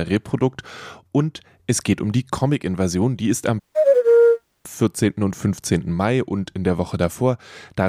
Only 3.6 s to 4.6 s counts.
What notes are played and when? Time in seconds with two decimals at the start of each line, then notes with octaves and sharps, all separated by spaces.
3.76 D#5
3.85 C#5
3.95 B4
4.04 A#4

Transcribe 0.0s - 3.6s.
Reprodukt und es geht um die Comic-Invasion, die ist am